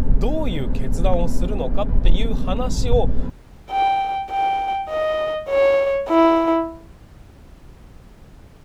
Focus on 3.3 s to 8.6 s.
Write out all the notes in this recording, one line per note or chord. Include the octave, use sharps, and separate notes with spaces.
G5
G5
D#5
C#5
E4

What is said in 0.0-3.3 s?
どういう決断をするのかっていう話を